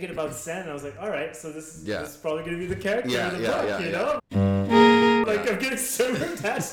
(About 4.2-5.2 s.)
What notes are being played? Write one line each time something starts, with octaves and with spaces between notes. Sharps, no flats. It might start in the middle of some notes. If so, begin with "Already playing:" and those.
G2
A#3 G#4 A#4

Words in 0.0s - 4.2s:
it about Cenn, and I was like, all right, so this is, Yeah. this is probably gonna be the character Yeah, of the yeah, book, you know?